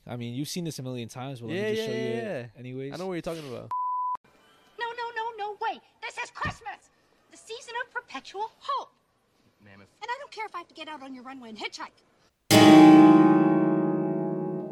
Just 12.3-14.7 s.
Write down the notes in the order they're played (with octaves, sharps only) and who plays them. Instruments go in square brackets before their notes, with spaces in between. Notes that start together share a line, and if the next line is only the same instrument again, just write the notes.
[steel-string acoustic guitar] D#3 E3 F#3 G#3 A3